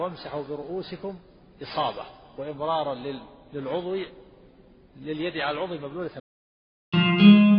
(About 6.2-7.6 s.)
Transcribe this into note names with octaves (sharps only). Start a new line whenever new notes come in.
F3
G#3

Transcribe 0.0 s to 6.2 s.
وامسحوا برؤوسكم إصابة وإمرارا للعضو لليد على العضو مبلولة